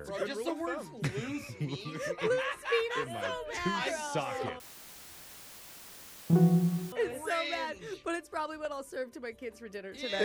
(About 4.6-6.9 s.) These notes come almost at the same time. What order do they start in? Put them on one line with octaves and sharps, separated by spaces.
E3 F3 F#4